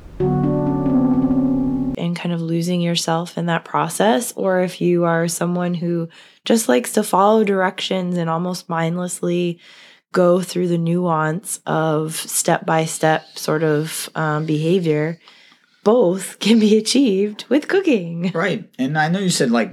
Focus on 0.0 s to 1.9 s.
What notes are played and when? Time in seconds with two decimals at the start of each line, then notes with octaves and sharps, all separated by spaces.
0.20 D3 F#3 B3 F#4
0.44 D4
0.67 C#4
0.86 C4
0.90 B3
1.13 C4
1.22 C#4
1.31 C4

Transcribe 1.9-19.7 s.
and kind of losing yourself in that process, or if you are someone who just likes to follow directions and almost mindlessly go through the nuance of step by step sort of um, behavior, both can be achieved with cooking. Right. And I know you said like